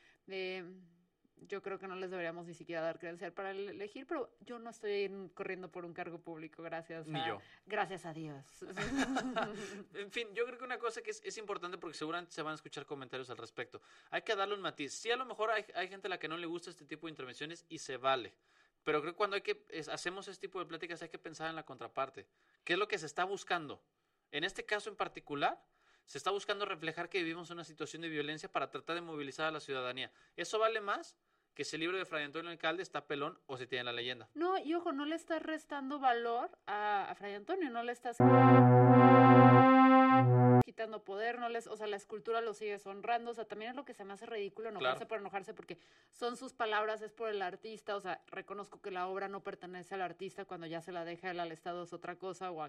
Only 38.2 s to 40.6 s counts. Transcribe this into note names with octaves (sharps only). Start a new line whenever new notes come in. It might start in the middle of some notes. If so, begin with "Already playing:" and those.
Already playing: B2 C4
C4
B2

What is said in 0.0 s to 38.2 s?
eh, yo creo que no les deberíamos ni siquiera dar credencial para el- elegir, pero yo no estoy en- corriendo por un cargo público, gracias Ni a, yo. gracias a Dios. En fin, yo creo que una cosa que es, es importante porque seguramente se van a escuchar comentarios al respecto. Hay que darle un matiz. Sí, a lo mejor hay, hay gente a la que no le gusta este tipo de intervenciones y se vale. Pero creo que cuando hay que, es- hacemos este tipo de pláticas hay que pensar en la contraparte. ¿Qué es lo que se está buscando? En este caso en particular, se está buscando reflejar que vivimos una situación de violencia para tratar de movilizar a la ciudadanía. ¿Eso vale más que ese libro de Fray Antonio Alcalde está pelón o se tiene la leyenda? No, y ojo, no le estás restando valor a, a Fray Antonio, no le estás